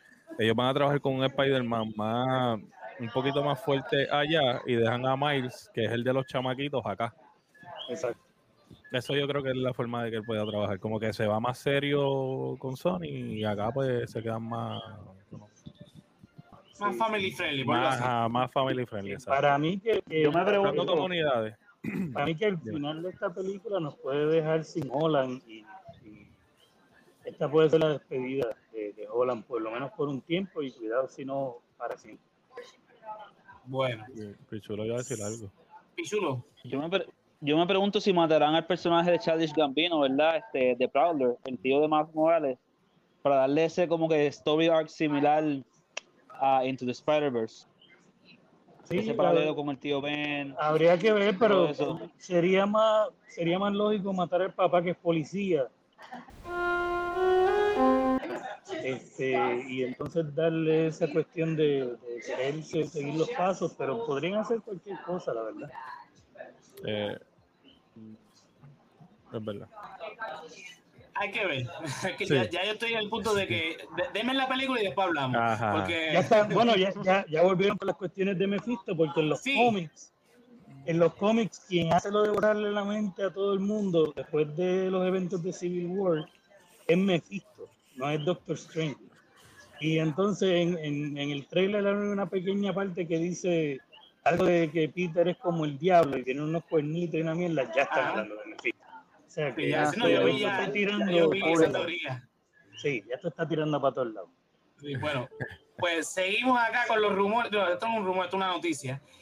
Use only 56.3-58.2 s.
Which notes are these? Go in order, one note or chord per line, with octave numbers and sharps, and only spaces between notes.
F4
F#4
G#4
C4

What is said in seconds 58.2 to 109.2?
Este, y entonces darle esa cuestión de, de seguir los pasos, pero podrían hacer cualquier cosa, la verdad. Eh, es verdad. Hay que ver. Es que Sí. ya, ya yo estoy en el punto de que de- denme la película y después hablamos. Ajá. Porque Ya está, bueno, ya, ya, ya volvieron con las cuestiones de Mephisto, porque en los Sí. cómics, en los cómics, quien hace lo de borrarle la mente a todo el mundo después de los eventos de Civil War es Mephisto, no es Doctor Strange. Y entonces en, en, en el trailer hay una pequeña parte que dice algo de que Peter es como el diablo y tiene unos cuernitos y una mierda, ya están Ajá. hablando de Mephisto. Sea que ya, no, yo vi ya- está tirando ya yo vi esa teoría. Sí, ya esto está tirando para todos lados. Sí, bueno, pues seguimos acá con los rumores. No, esto no es un rumor, esto es una noticia.